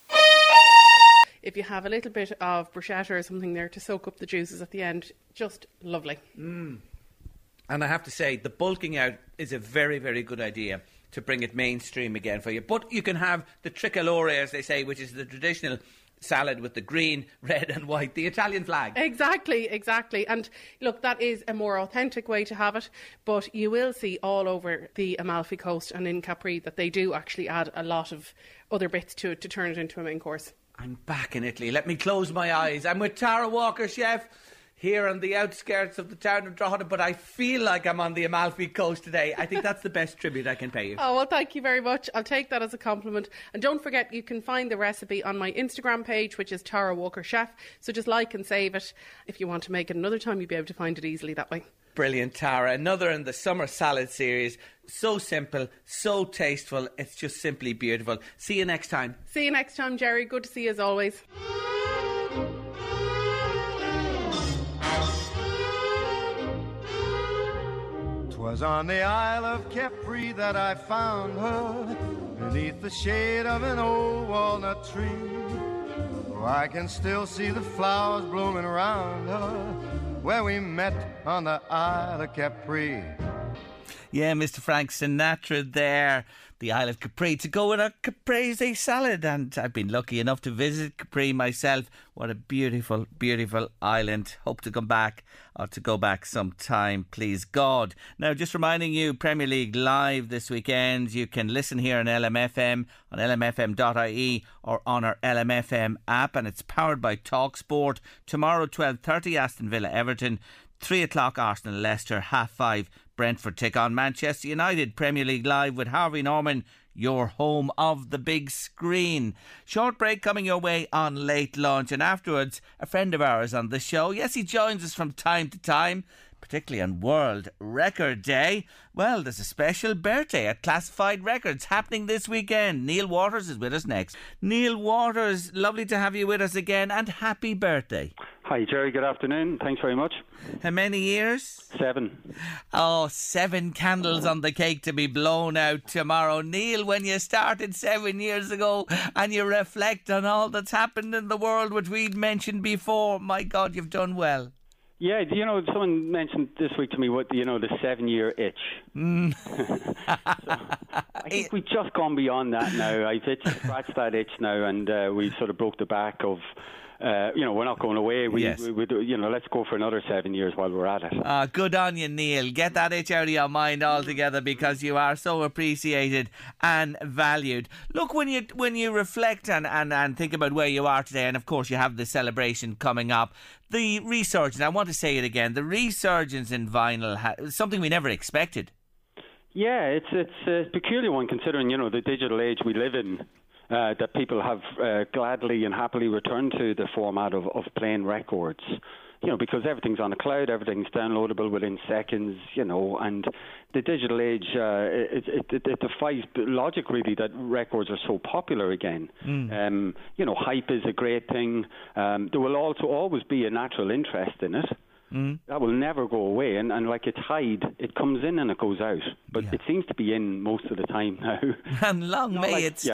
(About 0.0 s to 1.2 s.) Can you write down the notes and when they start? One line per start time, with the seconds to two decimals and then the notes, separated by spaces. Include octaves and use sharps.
0.14 D#5
0.53 A#5